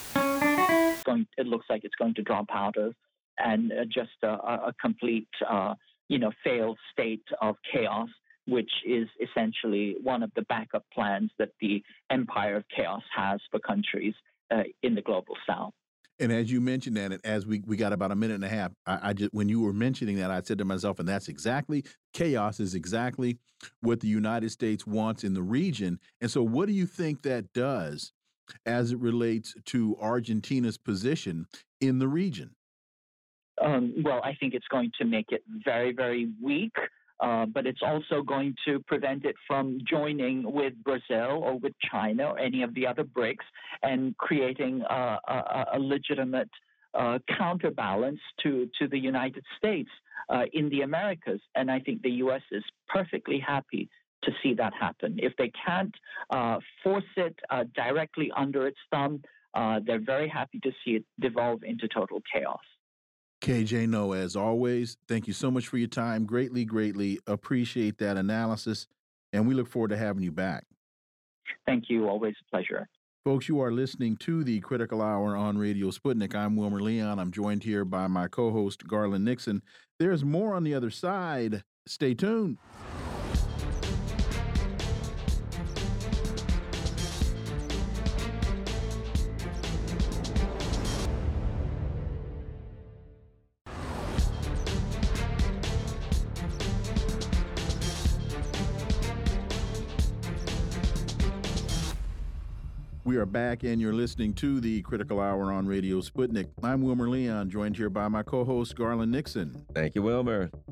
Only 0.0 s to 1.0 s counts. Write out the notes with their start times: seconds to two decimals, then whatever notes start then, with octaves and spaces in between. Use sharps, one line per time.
0.16 C#4
0.42 D4
0.58 F#4
0.69 E4